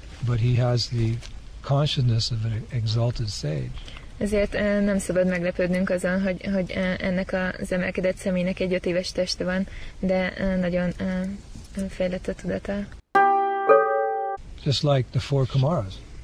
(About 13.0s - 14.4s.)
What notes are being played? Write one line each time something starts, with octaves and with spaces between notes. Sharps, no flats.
G4
G#4 A4 C#5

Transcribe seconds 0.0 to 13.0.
but he has the consciousness of an exalted sage. Ezért nem szabad meglepődnünk azon, hogy, hogy ennek az emelkedett személynek egy öt éves teste van, de nagyon fejlett a tudata.